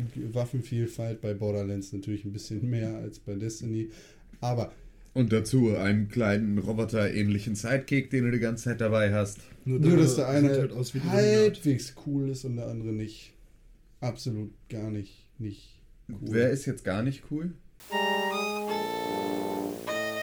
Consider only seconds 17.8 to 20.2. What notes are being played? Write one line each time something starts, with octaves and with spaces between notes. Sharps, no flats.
G3 G#3 A#5
G#3 D#6
A#1 A4
G2
A2 D#5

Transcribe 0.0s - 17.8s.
Waffenvielfalt. Bei Borderlands natürlich ein bisschen mehr als bei Destiny. Aber Und dazu einen kleinen Roboter-ähnlichen Sidekick, den du die ganze Zeit dabei hast. nur, dass der eine halt aus wie die halbwegs cool ist und der andere nicht. Absolut gar nicht, nicht cool. Wer ist jetzt gar nicht cool?